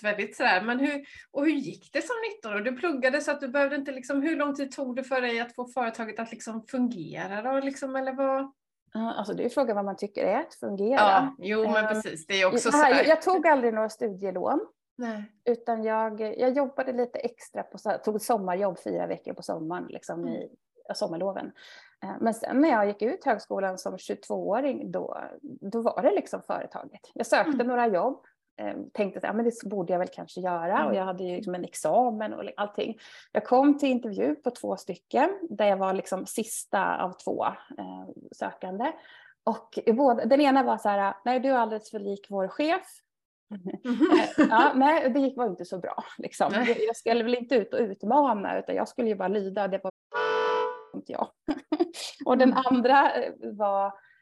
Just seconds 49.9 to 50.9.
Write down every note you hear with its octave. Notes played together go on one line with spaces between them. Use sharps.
A4 B4 D5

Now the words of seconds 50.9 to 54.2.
inte jag. och den mm. andra eh, var,